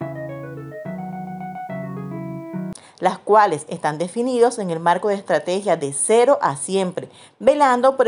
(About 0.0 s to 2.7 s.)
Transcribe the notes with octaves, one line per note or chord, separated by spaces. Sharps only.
E2 C#3 E3 E5
D#5
C#5
B4
A4
D#5
E2 D#3 F#3 E5
F#5
F#5
F#5
F#5
F#5
E2 C#3 F#3 E5
F#4
G#4
E4
D#3 F#3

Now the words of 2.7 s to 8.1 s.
las cuales están definidos en el marco de estrategia de cero a siempre, velando por